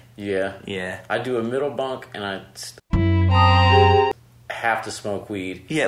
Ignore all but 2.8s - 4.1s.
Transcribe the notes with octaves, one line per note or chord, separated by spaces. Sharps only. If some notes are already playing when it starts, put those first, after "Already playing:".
F#2 E4
C4 A5 A#5 D#6
G4 G#4 G5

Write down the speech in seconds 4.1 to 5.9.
have to smoke weed. Yeah.